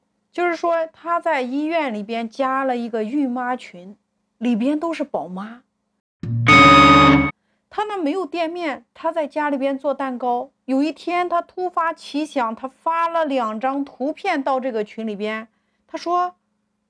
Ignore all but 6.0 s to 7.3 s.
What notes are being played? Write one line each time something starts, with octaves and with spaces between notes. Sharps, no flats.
A#2
D#2 D3 G3 C#4 D#6 C#7